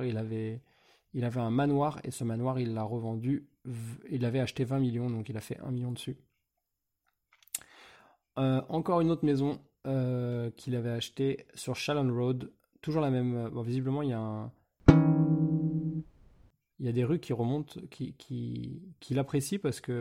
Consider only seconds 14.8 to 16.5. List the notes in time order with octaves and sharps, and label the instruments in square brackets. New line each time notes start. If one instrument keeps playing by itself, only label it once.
[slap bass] D#3 E3 C#4